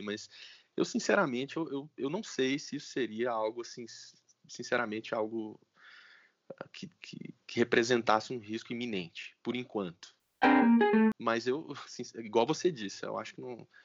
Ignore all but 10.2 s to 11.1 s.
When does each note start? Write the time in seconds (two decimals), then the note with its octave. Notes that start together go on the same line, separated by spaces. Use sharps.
10.43 C4 D4 G#4 A#4 B4 G5
10.62 A#3
10.81 G#4
10.93 A3